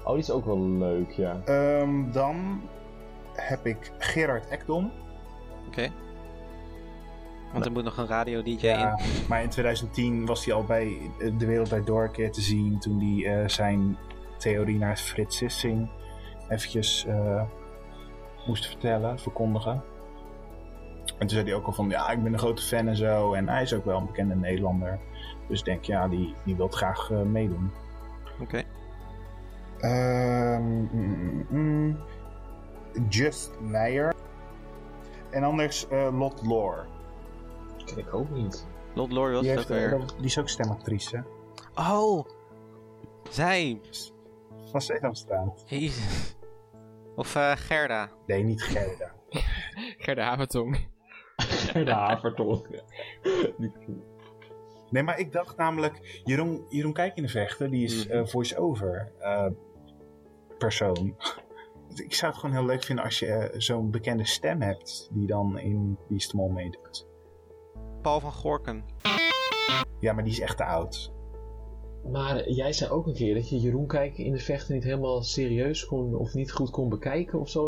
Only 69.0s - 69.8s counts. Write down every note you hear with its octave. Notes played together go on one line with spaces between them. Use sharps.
G#3 G4
E4
C5
A4
C3 C4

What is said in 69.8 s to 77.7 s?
Ja, maar die is echt te oud. Maar jij zei ook een keer dat je Jeroen Kijken in de vechten niet helemaal serieus kon of niet goed kon bekijken of zo.